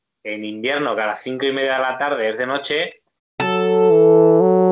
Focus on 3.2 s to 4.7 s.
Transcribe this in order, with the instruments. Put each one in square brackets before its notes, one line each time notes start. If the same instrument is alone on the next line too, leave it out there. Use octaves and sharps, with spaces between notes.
[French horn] F#3 [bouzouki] A4
[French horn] E3
F#3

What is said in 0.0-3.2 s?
en invierno que a las cinco y media de la tarde es de noche